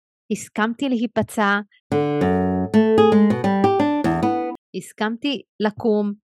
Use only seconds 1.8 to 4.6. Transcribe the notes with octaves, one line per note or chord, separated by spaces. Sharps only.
D3
F#2
A3
G#4
G#3
B2
G3
G4
D4
E2
B3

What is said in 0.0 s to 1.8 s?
הסכמתי להיפצע,